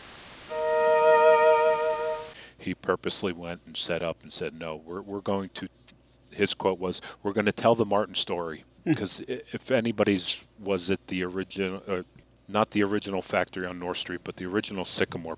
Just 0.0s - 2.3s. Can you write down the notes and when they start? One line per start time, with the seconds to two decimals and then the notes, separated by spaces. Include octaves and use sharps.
0.52 A#4 D#5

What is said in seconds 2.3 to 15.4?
He purposely went and set up and said, no, we're, we're going to, his quote was, we're going to tell the Martin story. Because hmm. if anybody's was it the original, uh, not the original factory on North Street, but the original Sycamore